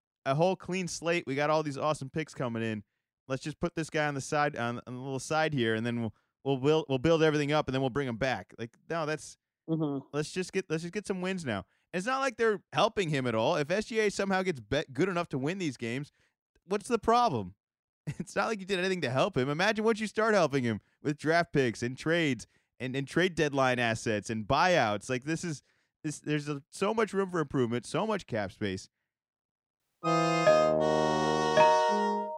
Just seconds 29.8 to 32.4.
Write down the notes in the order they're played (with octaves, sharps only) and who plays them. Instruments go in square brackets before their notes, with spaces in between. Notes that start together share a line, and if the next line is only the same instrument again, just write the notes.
[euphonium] E3 [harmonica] F4 C5 D#6
[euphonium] D#2 [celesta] D#5
[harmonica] F#4 A#4
[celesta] D#5 A#5
[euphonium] G#3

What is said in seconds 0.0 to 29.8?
a whole clean slate. We got all these awesome picks coming in. Let's just put this guy on the side on, on the little side here, and then we'll we'll build we'll build everything up, and then we'll bring him back. Like no, that's hmm let's just get let's just get some wins now. And it's not like they're helping him at all. If SGA somehow gets bet good enough to win these games, what's the problem? It's not like you did anything to help him. Imagine once you start helping him with draft picks and trades and, and trade deadline assets and buyouts. Like this is this there's a, so much room for improvement, so much cap space.